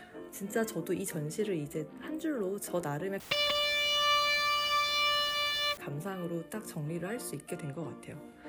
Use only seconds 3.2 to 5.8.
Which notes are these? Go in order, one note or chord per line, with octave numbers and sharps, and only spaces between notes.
D5
D5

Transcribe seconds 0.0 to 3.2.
진짜 저도 이 전시를 이제 한 줄로 저 나름의